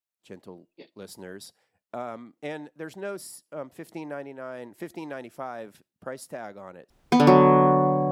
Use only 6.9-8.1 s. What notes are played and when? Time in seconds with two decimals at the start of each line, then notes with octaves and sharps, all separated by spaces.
7.12 B3
7.20 D3
7.27 F#3